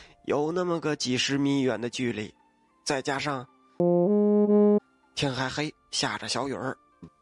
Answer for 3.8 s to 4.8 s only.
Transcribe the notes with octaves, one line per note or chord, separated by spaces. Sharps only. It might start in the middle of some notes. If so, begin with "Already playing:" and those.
Already playing: F3
G#3
G#3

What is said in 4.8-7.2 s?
天还黑，下着小雨儿。